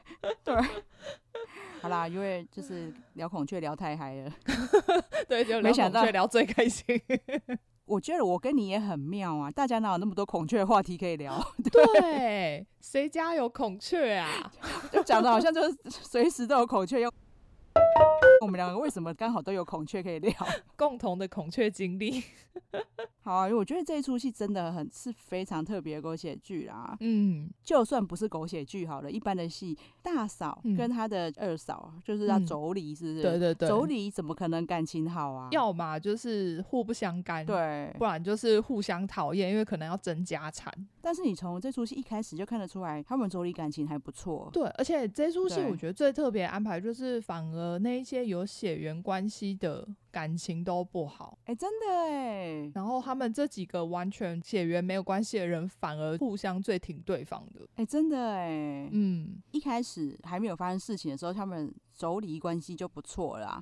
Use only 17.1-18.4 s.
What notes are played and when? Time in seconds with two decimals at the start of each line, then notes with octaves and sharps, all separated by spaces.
17.76 E5
17.96 D#5 A#5
18.22 C5 F#6